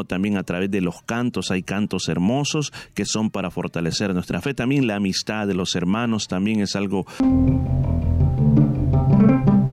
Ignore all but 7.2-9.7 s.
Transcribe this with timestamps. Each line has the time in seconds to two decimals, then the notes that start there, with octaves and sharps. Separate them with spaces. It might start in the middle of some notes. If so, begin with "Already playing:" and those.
Already playing: C4
7.30 E1
7.47 C3
7.66 E1
7.83 E1
8.02 E1
8.20 C3
8.38 D2
8.56 C3 D4
8.75 E1
8.93 C3
9.10 C3 G3
9.20 A3
9.28 C3 C4
9.47 C3 G3